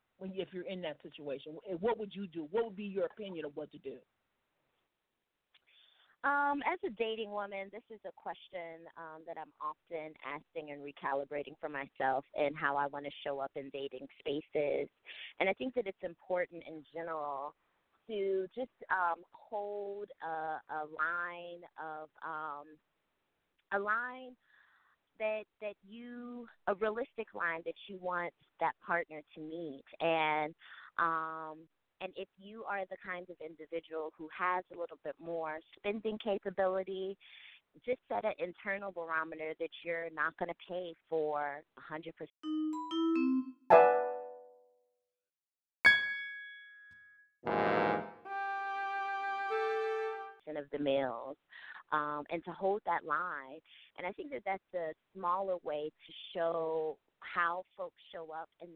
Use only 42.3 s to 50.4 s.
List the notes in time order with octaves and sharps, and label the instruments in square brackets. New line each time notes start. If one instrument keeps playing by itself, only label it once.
[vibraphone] D#4
B5
E4
C4
[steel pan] B4 D5 E5 F#5 G#5 A5
[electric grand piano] G#6 C#7
[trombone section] A#1 D#2 G#2 B2 E3 A#3
[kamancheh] G4
[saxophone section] A4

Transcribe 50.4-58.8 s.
of the meals um, and to hold that line. And I think that that's a smaller way to show how folks show up and